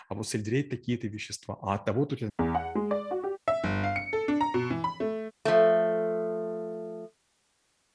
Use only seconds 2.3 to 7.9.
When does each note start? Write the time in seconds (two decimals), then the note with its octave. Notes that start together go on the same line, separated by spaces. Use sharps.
2.39 E2
2.55 F#5
2.75 G#3
2.91 D5
3.11 F#4
3.24 G4
3.48 E5
3.64 G1
3.84 F5
3.96 C#7
4.13 A4
4.28 D4
4.41 A#5
4.54 B2
4.70 E3
4.84 B5
5.00 A3
5.45 F3 A3